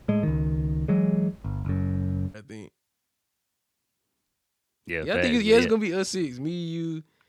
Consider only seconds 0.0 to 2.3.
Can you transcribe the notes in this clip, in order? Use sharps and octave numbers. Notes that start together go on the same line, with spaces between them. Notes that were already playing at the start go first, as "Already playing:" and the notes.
A2 G#3
C#2 D#3
E3 F#3 G#3
G1
F#1 F#2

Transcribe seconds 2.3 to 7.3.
I think. Yeah, Yeah, I think it's, yeah, it's gonna be us six. Me, you,